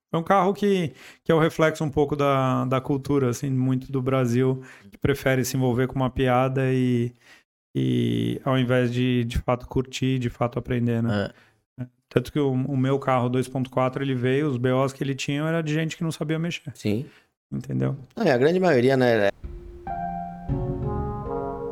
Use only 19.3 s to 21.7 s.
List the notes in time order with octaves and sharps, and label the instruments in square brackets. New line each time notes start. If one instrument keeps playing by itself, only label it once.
[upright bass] F4
[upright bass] F3 [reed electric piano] F5 G5
[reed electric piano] D#2 A#2 C#3 [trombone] F#3 [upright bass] A#3 C#4
[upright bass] D1 [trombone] G#3
[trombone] C#3 [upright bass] F#3 [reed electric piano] A#4